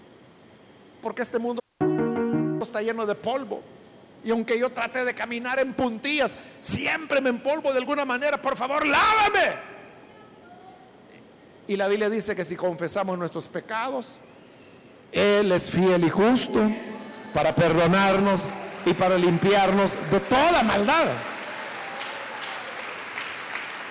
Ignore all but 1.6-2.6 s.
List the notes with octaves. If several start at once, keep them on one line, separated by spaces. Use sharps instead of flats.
D#3 F#4
A#3
A#3
D#3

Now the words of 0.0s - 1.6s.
Porque este mundo